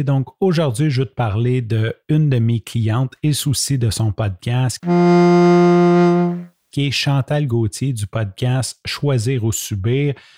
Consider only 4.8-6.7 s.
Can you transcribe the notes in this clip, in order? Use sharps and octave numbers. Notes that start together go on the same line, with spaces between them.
F3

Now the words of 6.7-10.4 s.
qui est Chantal Gauthier du podcast Choisir ou Subir.